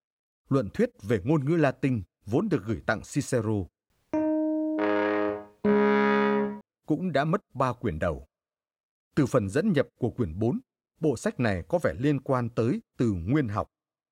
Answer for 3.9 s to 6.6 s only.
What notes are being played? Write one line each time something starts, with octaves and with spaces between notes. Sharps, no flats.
D#4
G#2
C#3 G#3